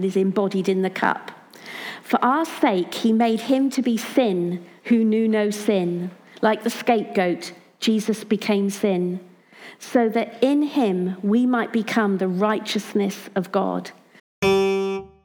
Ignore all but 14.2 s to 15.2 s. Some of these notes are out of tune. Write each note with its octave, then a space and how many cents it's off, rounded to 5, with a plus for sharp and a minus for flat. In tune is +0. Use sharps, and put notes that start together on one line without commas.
G3 -15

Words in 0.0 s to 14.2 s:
is embodied in the cup. For our sake, he made him to be sin who knew no sin like the scapegoat, Jesus became sin, so that in him we might become the righteousness of God.